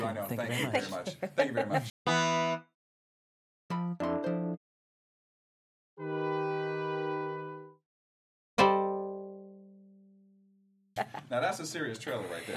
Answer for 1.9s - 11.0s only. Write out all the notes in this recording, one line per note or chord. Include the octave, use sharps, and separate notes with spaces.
E3 B3
F3 B5
F2 D4 E4 A4 C6
F3 C5
D#3 G4 B4
G3 A4 C5 D5 D#5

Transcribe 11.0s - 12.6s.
Now that's a serious trailer right there.